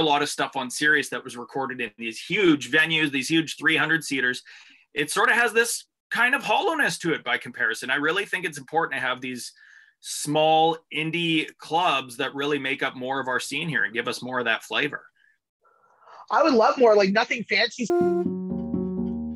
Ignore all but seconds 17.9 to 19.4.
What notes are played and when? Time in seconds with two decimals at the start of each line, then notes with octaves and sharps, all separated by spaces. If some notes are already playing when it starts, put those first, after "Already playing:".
Already playing: F4
18.01 F#3
18.26 F#3
18.50 D#2
18.74 F#3
18.97 D#2